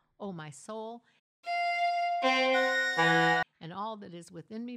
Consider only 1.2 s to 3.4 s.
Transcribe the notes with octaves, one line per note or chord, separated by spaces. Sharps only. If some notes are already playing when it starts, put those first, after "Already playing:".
F5
C4 G5
F#5 A#6
E3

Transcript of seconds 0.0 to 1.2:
O my soul,